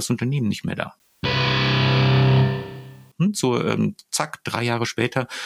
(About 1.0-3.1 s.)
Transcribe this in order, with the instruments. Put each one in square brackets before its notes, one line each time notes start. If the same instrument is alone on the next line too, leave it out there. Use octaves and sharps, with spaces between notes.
[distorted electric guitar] C2 B4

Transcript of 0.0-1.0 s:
das Unternehmen nicht mehr da.